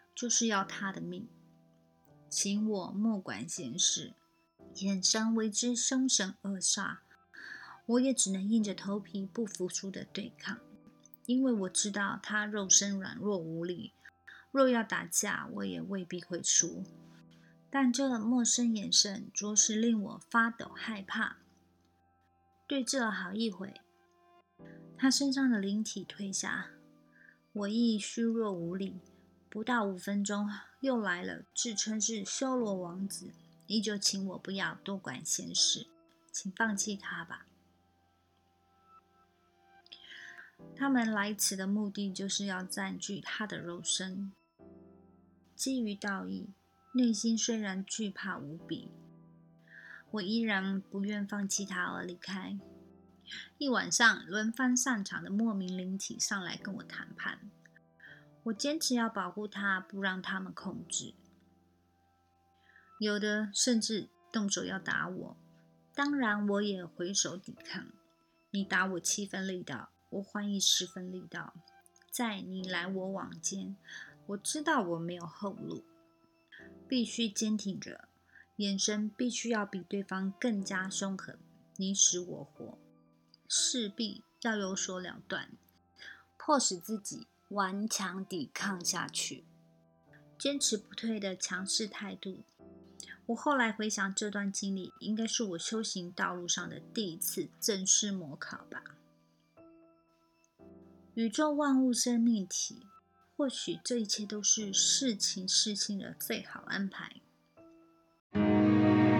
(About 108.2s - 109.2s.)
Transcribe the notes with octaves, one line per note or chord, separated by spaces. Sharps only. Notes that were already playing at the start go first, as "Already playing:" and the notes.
G#2 B2 A#3 D#4 F#4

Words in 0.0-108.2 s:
就是要他的命，请我莫管闲事，眼神为之凶神恶煞。我也只能硬着头皮不服输的对抗，因为我知道他肉身软弱无力，若要打架，我也未必会输。但这陌生眼神着实令我发抖害怕。对峙了好一会，他身上的灵体退下，我亦虚弱无力。不到五分钟，又来了，自称是修罗王子，依旧请我不要多管闲事，请放弃他吧。他们来此的目的，就是要占据他的肉身。基于道义，内心虽然惧怕无比。我依然不愿放弃他而离开。一晚上，轮番上场的莫名灵体上来跟我谈判，我坚持要保护他，不让他们控制。有的甚至动手要打我，当然我也回手抵抗。你打我七分力道，我还以十分力道，在你来我往间，我知道我没有后路，必须坚挺着。眼神必须要比对方更加凶狠，你死我活，势必要有所了断，迫使自己顽强抵抗下去，坚持不退的强势态度。我后来回想这段经历，应该是我修行道路上的第一次正式模考吧。宇宙万物生命体，或许这一切都是事情事情的最好安排。